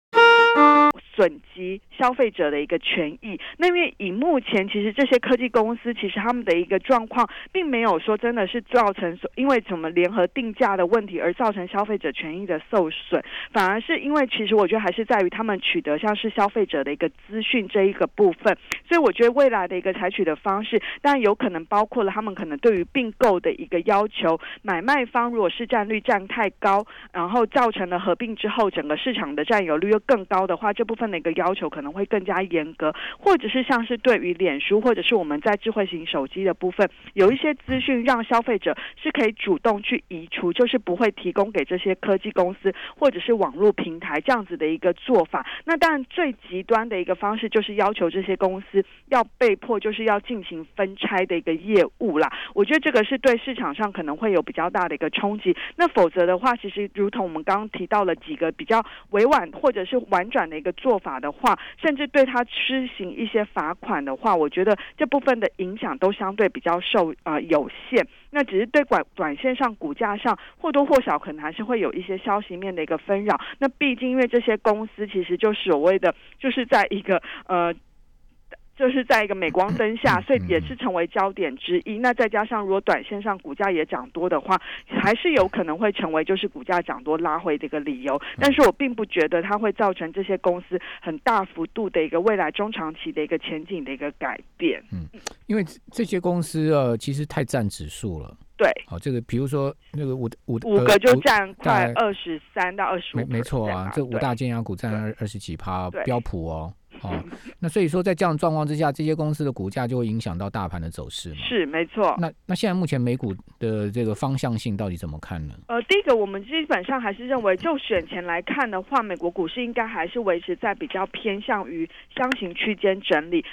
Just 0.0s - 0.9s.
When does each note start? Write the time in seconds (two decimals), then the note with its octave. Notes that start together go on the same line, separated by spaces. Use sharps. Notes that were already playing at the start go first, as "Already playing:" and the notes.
0.15 A#4
0.56 D4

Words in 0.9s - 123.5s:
损及消费者的一个权益。那因为以目前其实这些科技公司其实他们的一个状况，并没有说真的是造成因为什么联合定价的问题而造成消费者权益的受损，反而是因为其实我觉得还是在于他们取得像是消费者的一个资讯这一个部分。所以我觉得未来的一个采取的方式，当然有可能包括了他们可能对于并购的一个要求，买卖方如果市占率占太高，然后造成了合并之后整个市场的占有率又更高的话。这部分的一个要求可能会更加严格，或者是像是对于脸书或者是我们在智慧型手机的部分，有一些资讯让消费者是可以主动去移除，就是不会提供给这些科技公司或者是网络平台这样子的一个做法。那当然最极端的一个方式就是要求这些公司要被迫就是要进行分拆的一个业务啦。我觉得这个是对市场上可能会有比较大的一个冲击。那否则的话，其实如同我们刚刚提到了几个比较委婉或者是婉转的一个。做法的话，甚至对他施行一些罚款的话，我觉得这部分的影响都相对比较受啊有限。那只是对短短线上股价上或多或少可能还是会有一些消息面的一个纷扰。那毕竟因为这些公司其实就所谓的就是在一个呃。就是在一个镁光灯下，所以也是成为焦点之一。那再加上如果短线上股价也涨多的话，还是有可能会成为就是股价涨多拉回的一个理由。但是我并不觉得它会造成这些公司很大幅度的一个未来中长期的一个前景的一个改变。嗯，因为这些公司呃其实太占指数了。对，好，这个比如说那个五五五个就占快二十三到二十五，没没错啊，这五大尖牙股占二二十几趴，标普哦。哦，那所以说在这样状况之下，这些公司的股价就会影响到大盘的走势嘛。是没错。那那现在目前美股的这个方向性到底怎么看呢？呃，第一个，我们基本上还是认为，就选前来看的话，美国股市应该还是维持在比较偏向于箱型区间整理。